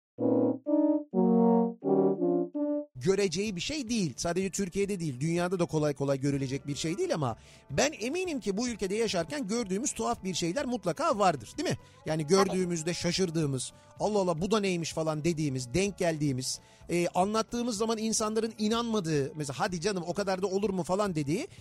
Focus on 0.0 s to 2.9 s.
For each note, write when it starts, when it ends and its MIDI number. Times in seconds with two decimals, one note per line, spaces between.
0.20 0.50 46
0.20 0.50 60
0.20 0.50 61
0.20 0.50 63
0.20 0.50 71
0.67 0.96 62
0.67 0.96 63
0.67 0.96 74
1.14 1.66 54
1.14 1.66 58
1.84 2.11 51
1.84 2.11 55
1.84 2.11 61
1.84 2.11 66
1.84 2.11 67
2.18 2.42 53
2.18 2.42 61
2.18 2.42 62
2.18 2.42 65
2.56 2.78 62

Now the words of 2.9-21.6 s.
göreceği bir şey değil. Sadece Türkiye'de değil dünyada da kolay kolay görülecek bir şey değil ama ben eminim ki bu ülkede yaşarken gördüğümüz tuhaf bir şeyler mutlaka vardır değil mi? Yani gördüğümüzde şaşırdığımız Allah Allah bu da neymiş falan dediğimiz denk geldiğimiz e, anlattığımız zaman insanların inanmadığı mesela hadi canım o kadar da olur mu falan dediği